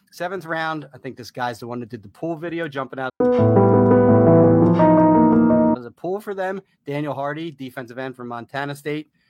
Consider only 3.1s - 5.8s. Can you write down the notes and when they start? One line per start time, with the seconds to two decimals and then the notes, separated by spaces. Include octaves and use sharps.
3.20 B3
3.38 A2
3.56 G3
3.73 B3
3.91 B3
4.09 A2
4.27 E3
4.44 E3
4.62 F3
4.79 D#4
4.97 D#4
5.15 A#3
5.32 A#3
5.50 D#4